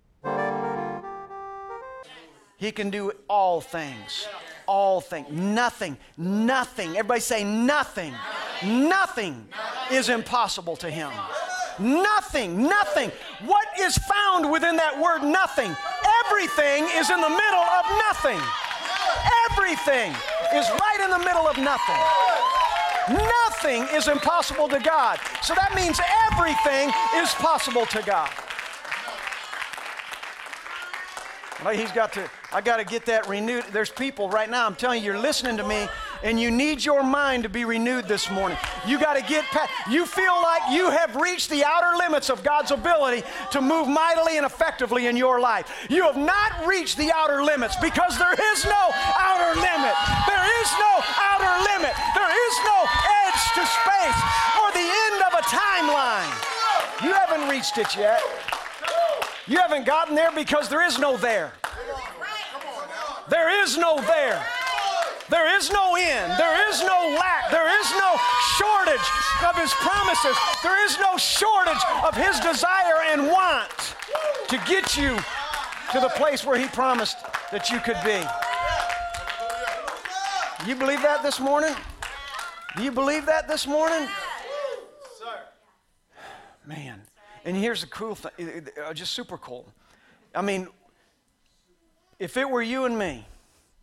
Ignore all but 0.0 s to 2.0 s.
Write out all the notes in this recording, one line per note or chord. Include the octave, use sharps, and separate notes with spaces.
D3 G3 A#3 C5
D5
A#4
F4
G4
G4
A#4
C5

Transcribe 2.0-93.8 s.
He can do all things. All things. Nothing, nothing. Everybody say nothing. Nothing is impossible to Him. Nothing, nothing. What is found within that word nothing? Everything is in the middle of nothing. Everything is right in the middle of nothing. Nothing is impossible to God. So that means everything is possible to God. He's got to, I got to get that renewed. There's people right now, I'm telling you, you're listening to me, and you need your mind to be renewed this morning. You got to get past, you feel like you have reached the outer limits of God's ability to move mightily and effectively in your life. You have not reached the outer limits because there is no outer limit. There is no outer limit. There is no edge to space or the end of a timeline. You haven't reached it yet. You haven't gotten there because there is no there. There is no there. There is no end. There is no lack. There is no shortage of His promises. There is no shortage of His desire and want to get you to the place where He promised that you could be. You believe that this morning? Do you believe that this morning? Man. And here's the cool thing, uh, just super cool. I mean, if it were you and me